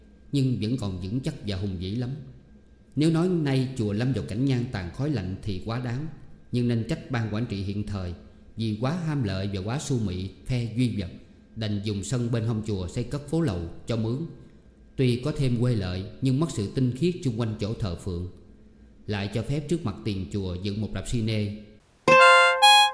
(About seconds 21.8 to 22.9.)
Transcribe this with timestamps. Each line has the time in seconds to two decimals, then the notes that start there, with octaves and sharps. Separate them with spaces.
22.08 C5 A5
22.20 F5
22.62 G#5